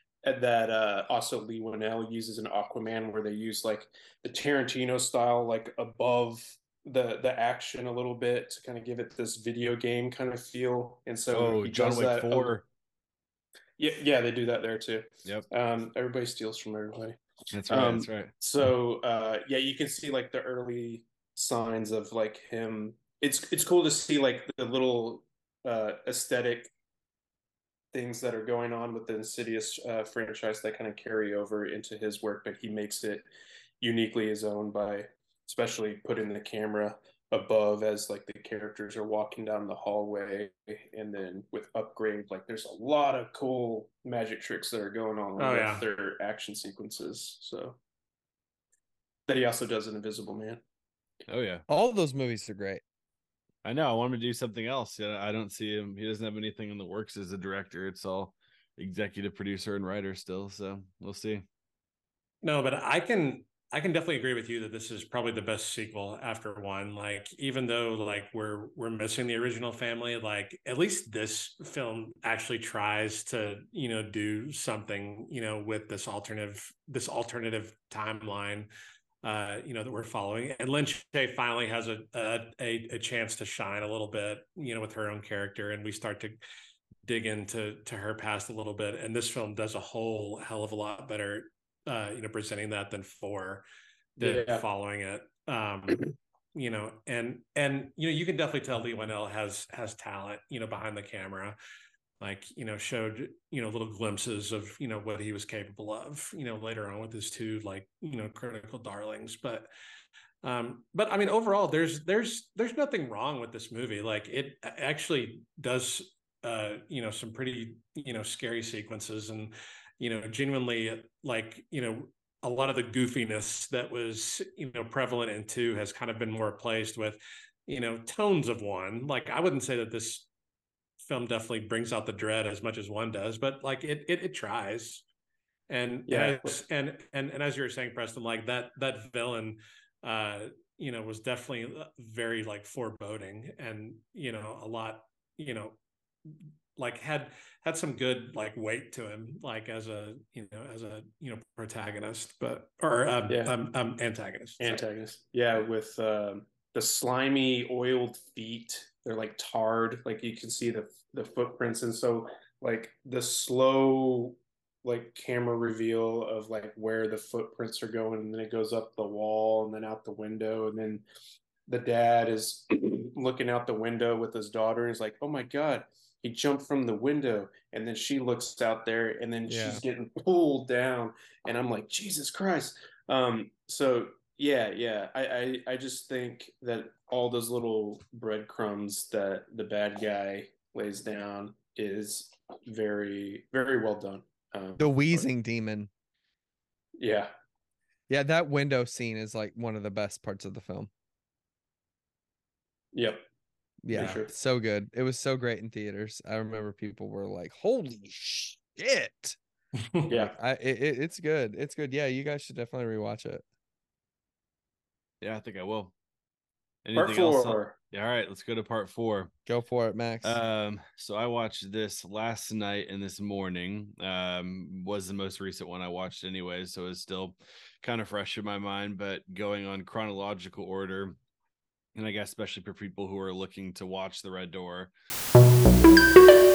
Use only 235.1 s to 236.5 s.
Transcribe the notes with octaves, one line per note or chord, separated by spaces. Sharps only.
B2
B1
E4
G6
F#4
D5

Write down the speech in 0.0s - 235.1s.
that uh, also Leigh Whannell uses in Aquaman, where they use like the Tarantino style, like above the the action a little bit to kind of give it this video game kind of feel. And so oh, John Wick Four. yeah, yeah, they do that there too. Yep. Um, everybody steals from everybody. That's right. Um, that's right. So uh, yeah, you can see like the early signs of like him. It's it's cool to see like the little uh, aesthetic things that are going on with the Insidious uh, franchise that kind of carry over into his work, but he makes it uniquely his own by especially putting the camera above as like the characters are walking down the hallway and then with upgrade like there's a lot of cool magic tricks that are going on oh, with yeah. their action sequences so that he also does an invisible man oh yeah all those movies are great I know. I want him to do something else. Yeah, I don't see him. He doesn't have anything in the works as a director. It's all executive producer and writer still. So we'll see. No, but I can I can definitely agree with you that this is probably the best sequel after one. Like, even though like we're we're missing the original family, like at least this film actually tries to you know do something you know with this alternative this alternative timeline uh, you know that we're following. And Lin Shaye finally has a, a a chance to shine a little bit, you know, with her own character, and we start to dig into to her past a little bit. And this film does a whole hell of a lot better, uh, you know, presenting that than four did yeah. following it. Um, you know, and and you know, you can definitely tell Leigh Whannell has has talent, you know, behind the camera like you know showed you know little glimpses of you know what he was capable of you know later on with his two like you know critical darlings but um but i mean overall there's there's there's nothing wrong with this movie like it actually does uh you know some pretty you know scary sequences and you know genuinely like you know a lot of the goofiness that was you know prevalent in two has kind of been more replaced with you know tones of one like i wouldn't say that this film definitely brings out the dread as much as one does, but like it it, it tries. And yeah, and, as, and and and as you were saying, Preston, like that that villain, uh, you know, was definitely very like foreboding, and you know, a lot, you know, like had had some good like weight to him, like as a you know as a you know protagonist, but or um, yeah. um, um antagonist. Antagonist, yeah, with um, the slimy oiled feet they're like tarred like you can see the the footprints and so like the slow like camera reveal of like where the footprints are going and then it goes up the wall and then out the window and then the dad is looking out the window with his daughter and he's like oh my god he jumped from the window and then she looks out there and then yeah. she's getting pulled down and i'm like jesus christ. Um so yeah yeah I, I i just think that all those little breadcrumbs that the bad guy lays down is very very well done. Um, the wheezing but, demon. Yeah. Yeah that window scene is like one of the best parts of the film. Yep yeah sure. so good it was so great in theaters i remember people were like holy shit yeah I, it, it's good it's good yeah you guys should definitely rewatch it yeah i think i will Anything part four. Else? Yeah, all right, let's go to part four. Go for it, Max. Um, so I watched this last night and this morning. Um, was the most recent one I watched anyway, so it's still kind of fresh in my mind. But going on chronological order, and I guess especially for people who are looking to watch the Red Door,